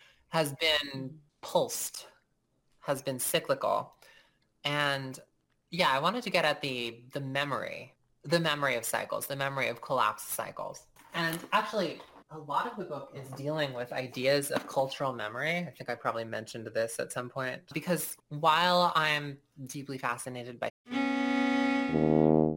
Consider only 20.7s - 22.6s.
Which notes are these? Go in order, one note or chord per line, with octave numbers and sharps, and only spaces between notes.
B3 C#4
D#2